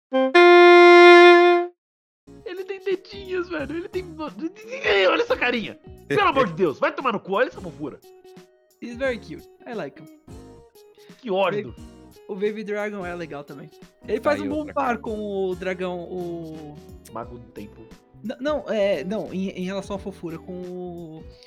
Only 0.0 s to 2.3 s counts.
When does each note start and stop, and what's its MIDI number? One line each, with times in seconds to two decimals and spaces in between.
0.13 0.27 60
0.35 1.61 65